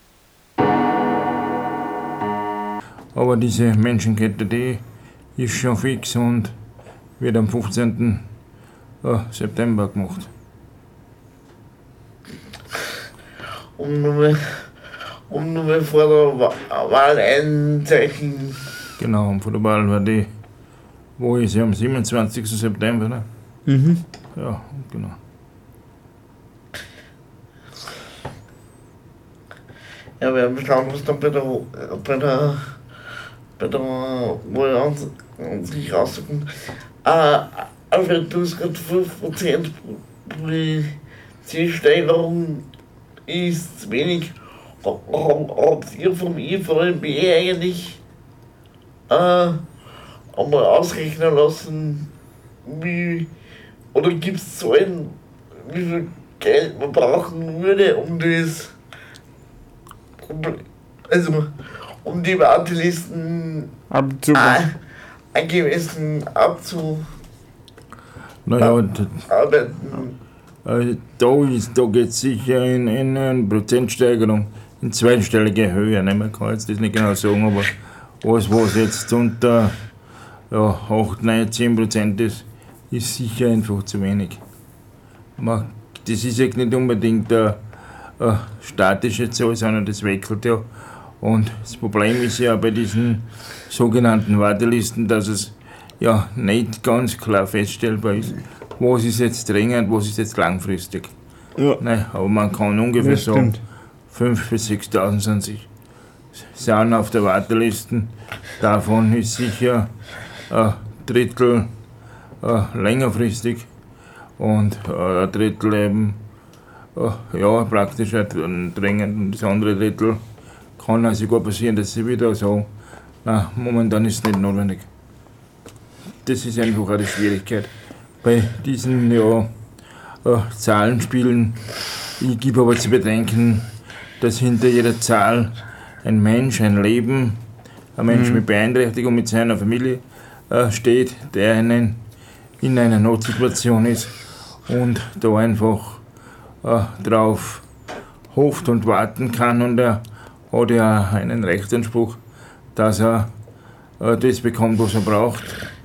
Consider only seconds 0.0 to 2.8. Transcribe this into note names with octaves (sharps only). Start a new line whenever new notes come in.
E2 G#2 D3 B3 D4
G#2